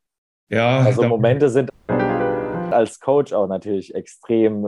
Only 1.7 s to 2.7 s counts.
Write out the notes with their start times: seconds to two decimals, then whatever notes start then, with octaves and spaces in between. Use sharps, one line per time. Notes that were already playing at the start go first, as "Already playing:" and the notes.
1.89 B1 B2 G3 D4 G#4 C5
1.99 G4
2.09 F4 G#4
2.19 G4 B4
2.54 F3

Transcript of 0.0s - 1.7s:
Ja, also Momente sind